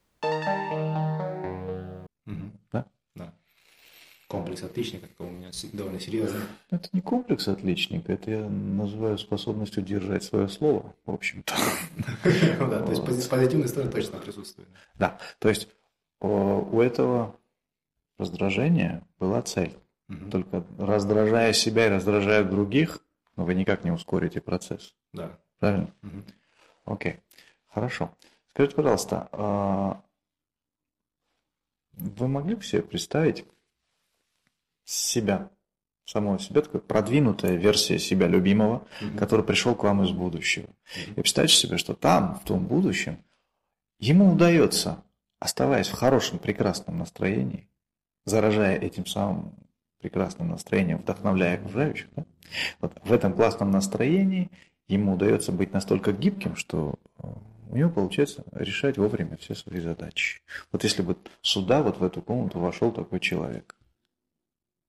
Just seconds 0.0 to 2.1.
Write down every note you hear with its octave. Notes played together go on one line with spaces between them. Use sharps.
D#3 A5
A#5
G3 A5
D#3
D#3
F#3
F#2
F#2